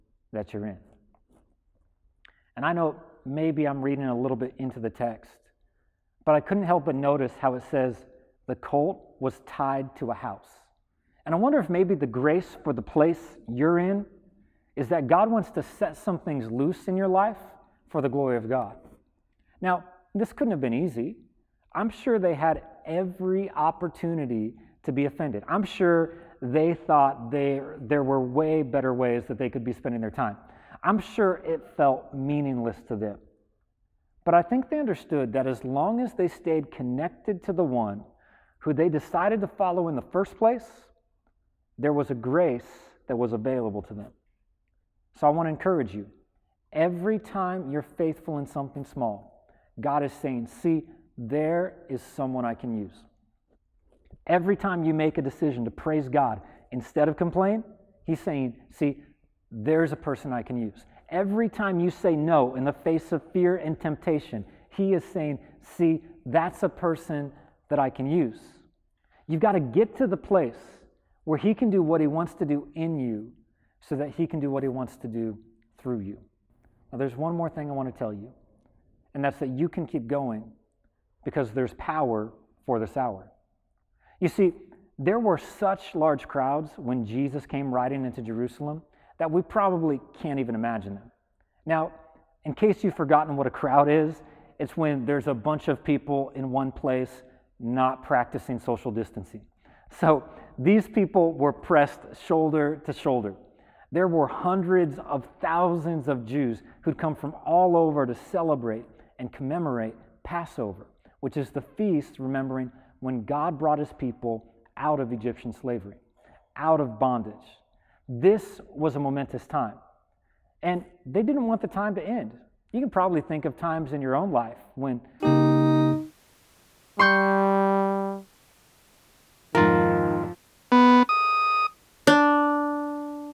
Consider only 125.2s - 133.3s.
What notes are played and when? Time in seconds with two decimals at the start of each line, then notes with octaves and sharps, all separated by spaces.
125.23 C#3 A#3 D#4 G4
126.99 G3 C6 C#6 G6
129.55 F2 G#2 D#3 F3 F4 A#4
130.72 B3
131.09 D#6
132.07 D4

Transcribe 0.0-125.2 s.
that you're in. And I know maybe I'm reading a little bit into the text, but I couldn't help but notice how it says the colt was tied to a house. And I wonder if maybe the grace for the place you're in is that God wants to set some things loose in your life for the glory of God. Now, this couldn't have been easy. I'm sure they had every opportunity to be offended. I'm sure they thought they, there were way better ways that they could be spending their time. I'm sure it felt meaningless to them. But I think they understood that as long as they stayed connected to the one who they decided to follow in the first place, there was a grace that was available to them. So I want to encourage you. Every time you're faithful in something small, God is saying, See, there is someone I can use. Every time you make a decision to praise God instead of complain, He's saying, See, there's a person I can use. Every time you say no in the face of fear and temptation, He is saying, See, that's a person that I can use. You've got to get to the place where He can do what He wants to do in you so that He can do what He wants to do through you. Now, there's one more thing I want to tell you, and that's that you can keep going because there's power for this hour. You see, there were such large crowds when Jesus came riding into Jerusalem that we probably can't even imagine them. Now, in case you've forgotten what a crowd is, it's when there's a bunch of people in one place not practicing social distancing. So these people were pressed shoulder to shoulder. There were hundreds of thousands of Jews who'd come from all over to celebrate and commemorate Passover, which is the feast remembering when God brought his people out of Egyptian slavery, out of bondage. This was a momentous time. And they didn't want the time to end. You can probably think of times in your own life when